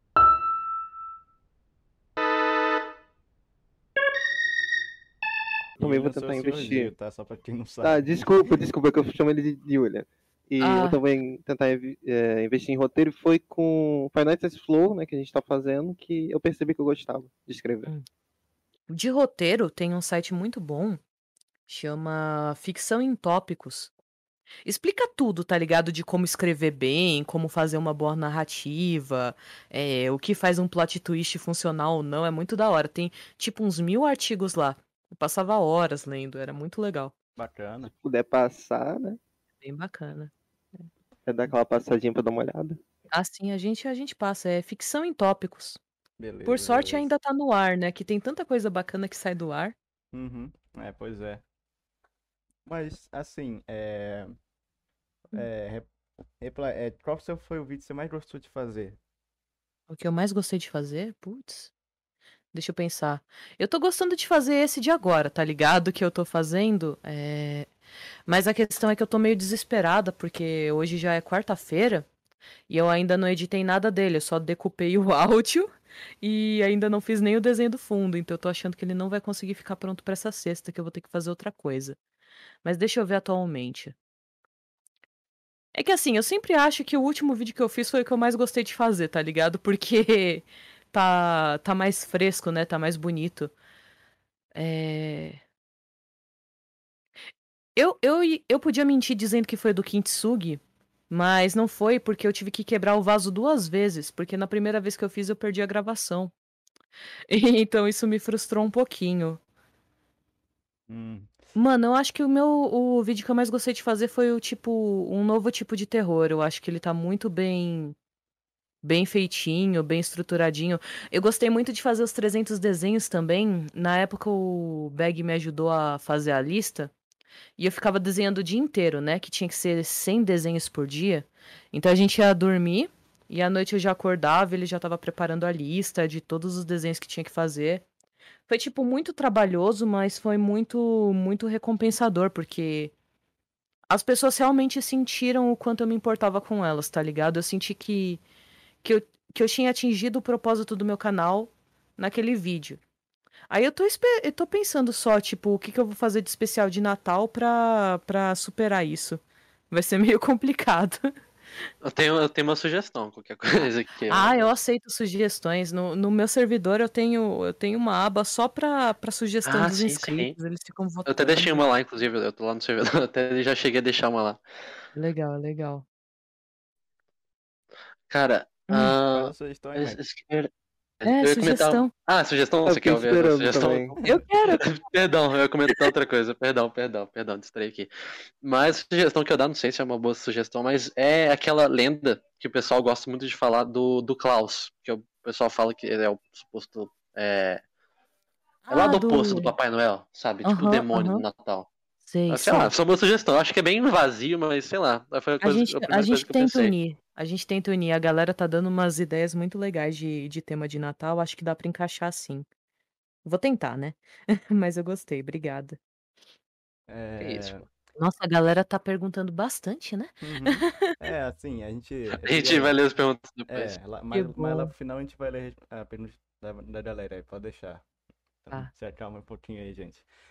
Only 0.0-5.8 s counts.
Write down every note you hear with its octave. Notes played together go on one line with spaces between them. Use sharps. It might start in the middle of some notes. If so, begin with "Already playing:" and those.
E6
D#4 A4 B4
C#5
A#6
A5